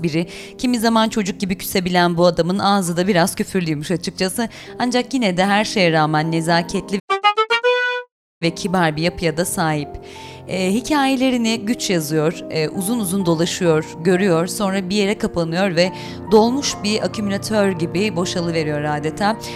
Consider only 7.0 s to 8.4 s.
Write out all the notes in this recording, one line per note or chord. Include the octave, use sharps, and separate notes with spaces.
G4
G#4
A4
A#4
B4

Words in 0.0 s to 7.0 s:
biri. Kimi zaman çocuk gibi küsebilen bu adamın ağzı da biraz küfürlüymüş açıkçası. Ancak yine de her şeye rağmen nezaketli